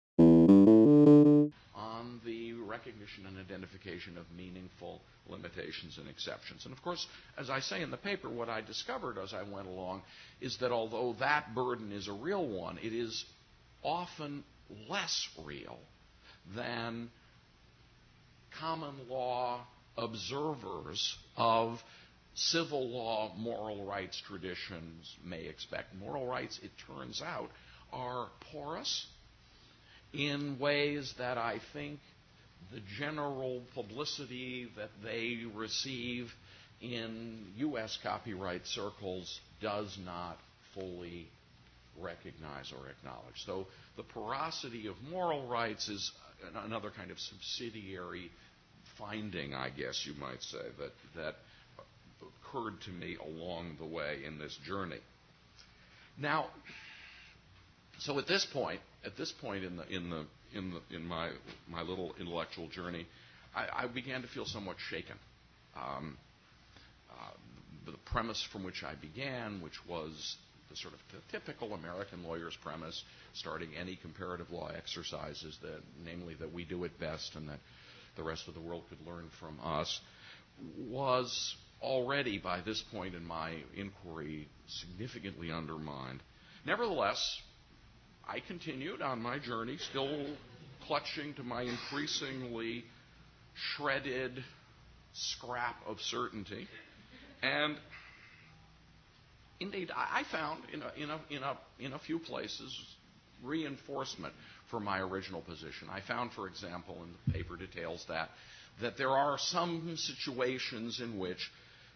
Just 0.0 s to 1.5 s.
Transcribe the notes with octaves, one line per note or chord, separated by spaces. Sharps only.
E2
G2
A2
D3
D3
D3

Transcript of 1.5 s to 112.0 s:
on the recognition and identification of meaningful limitations and exceptions. And of course, as I say in the paper, what I discovered as I went along is that although that burden is a real one, it is often less real than common law observers of civil law moral rights traditions may expect. Moral rights, it turns out, are porous in ways that I think the general publicity that they receive in U.S. copyright circles does not fully recognize or acknowledge. So the porosity of moral rights is another kind of subsidiary finding, I guess you might say, that, that occurred to me along the way in this journey. Now, so at this point, at this point in the in the in the in my my little intellectual journey, I, I began to feel somewhat shaken. Um, uh, the premise from which I began, which was the sort of the typical American lawyer's premise, starting any comparative law exercises, that namely that we do it best and that the rest of the world could learn from us, was already by this point in my inquiry significantly undermined. Nevertheless, I continued on my journey, still clutching to my increasingly shredded scrap of certainty. And indeed, I found in a, in a, in a, in a few places reinforcement for my original position. I found, for example, in the paper details that, that there are some situations in which